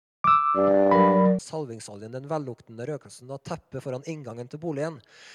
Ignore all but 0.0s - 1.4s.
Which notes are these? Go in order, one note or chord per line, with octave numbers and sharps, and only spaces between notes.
D6 E6
G2 D5
F#3 A#4 B5